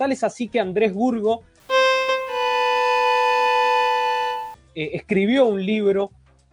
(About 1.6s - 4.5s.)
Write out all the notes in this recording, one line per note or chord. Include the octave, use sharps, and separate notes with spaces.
C5
B4 A5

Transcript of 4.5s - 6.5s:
escribió un libro